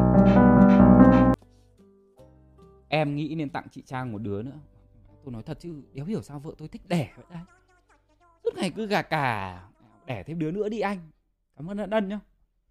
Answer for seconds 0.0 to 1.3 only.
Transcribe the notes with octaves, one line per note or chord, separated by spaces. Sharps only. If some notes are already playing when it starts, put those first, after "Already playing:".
Already playing: B1
G3
B3
G3
B1
C4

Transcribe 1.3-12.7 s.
em nghĩ nên tặng chị trang một đứa nữa. Tôi nói thật chứ, đéo hiểu sao vợ tôi thích đẻ vậy đấy suốt ngày cứ gà cà, đẻ thêm đứa nữa đi anh. Cảm ơn ân nhá.